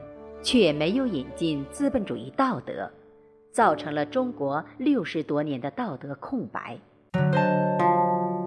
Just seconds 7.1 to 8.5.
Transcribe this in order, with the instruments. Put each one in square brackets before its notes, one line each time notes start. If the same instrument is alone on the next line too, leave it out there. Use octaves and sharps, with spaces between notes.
[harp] D3 F#3
C5 D#5 A5
[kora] F3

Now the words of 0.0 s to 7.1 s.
却没有引进资本主义道德，造成了中国六十多年的道德空白，